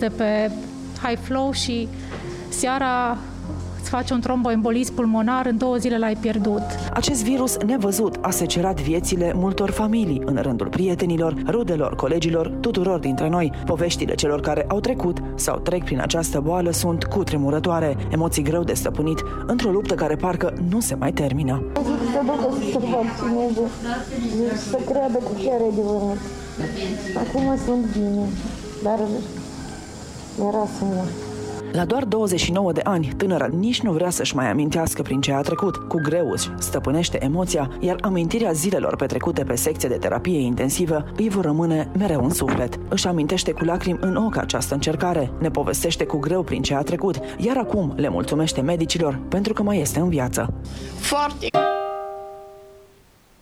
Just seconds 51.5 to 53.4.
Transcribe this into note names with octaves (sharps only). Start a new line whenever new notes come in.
G4 D#5 F5